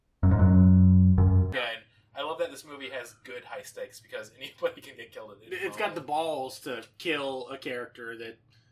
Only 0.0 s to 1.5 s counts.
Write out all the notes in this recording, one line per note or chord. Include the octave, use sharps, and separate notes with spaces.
F#2
G#2
F#2
F#2